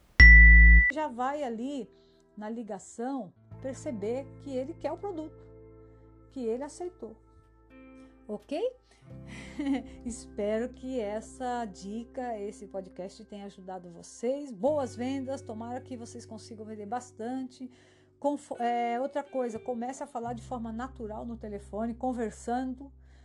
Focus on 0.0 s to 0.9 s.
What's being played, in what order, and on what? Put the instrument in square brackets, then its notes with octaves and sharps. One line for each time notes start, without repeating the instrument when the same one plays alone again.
[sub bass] A1 [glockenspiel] B6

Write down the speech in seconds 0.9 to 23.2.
já vai ali na ligação perceber que ele quer o produto, que ele aceitou. Ok? Espero que essa dica, esse podcast tenha ajudado vocês. Boas vendas, tomara que vocês consigam vender bastante. É, outra coisa, comece a falar de forma natural no telefone, conversando